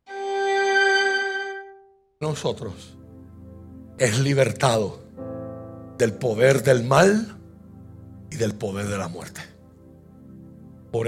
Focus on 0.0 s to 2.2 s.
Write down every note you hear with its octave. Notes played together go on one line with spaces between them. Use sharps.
G4 G6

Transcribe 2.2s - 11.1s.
nosotros es libertado del poder del mal y del poder de la muerte. Por